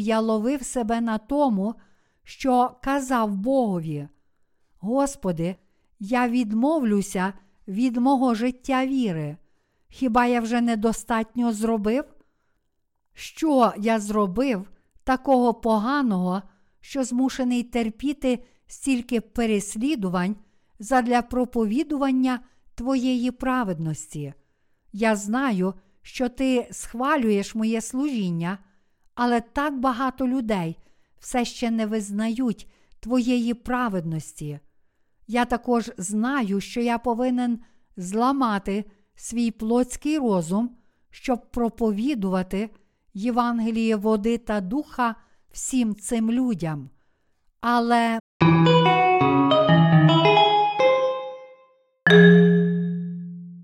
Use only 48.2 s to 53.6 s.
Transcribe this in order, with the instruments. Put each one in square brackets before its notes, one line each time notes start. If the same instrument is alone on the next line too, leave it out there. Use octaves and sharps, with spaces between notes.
[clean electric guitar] E3
B4
F#4
C#3
D#5
E3
D#3
E4
G#4
G#5
C5
[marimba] F3 G#4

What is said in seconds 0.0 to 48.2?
я ловив себе на тому, що казав Богові: Господи, я відмовлюся від мого життя віри. Хіба я вже недостатньо зробив? Що я зробив такого поганого, що змушений терпіти стільки переслідувань задля проповідування Твоєї праведності? Я знаю, що ти схвалюєш моє служіння, але так багато людей все ще не визнають Твоєї праведності. Я також знаю, що я повинен зламати свій плотський розум, щоб проповідувати Євангеліє води та духа всім цим людям. Але